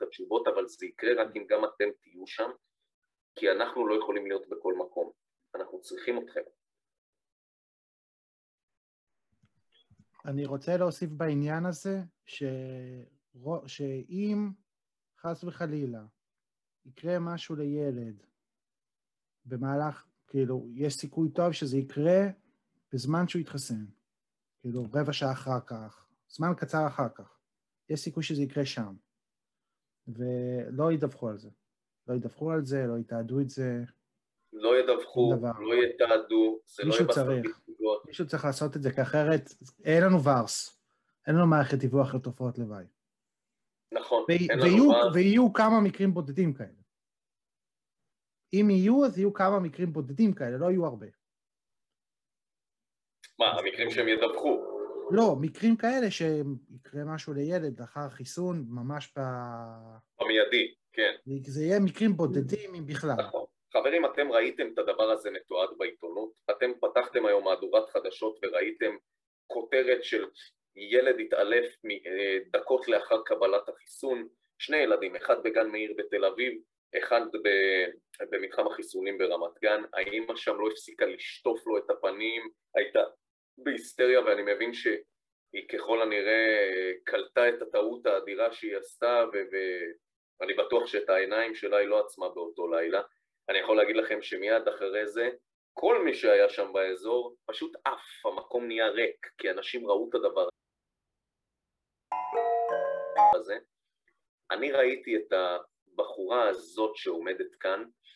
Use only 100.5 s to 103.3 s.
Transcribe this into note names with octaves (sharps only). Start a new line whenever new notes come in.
F#5 A5 B5
G#4 A#4 F5
C#5 D5 C6
C6
D#5 E5 F#5 G#5 C6 D#6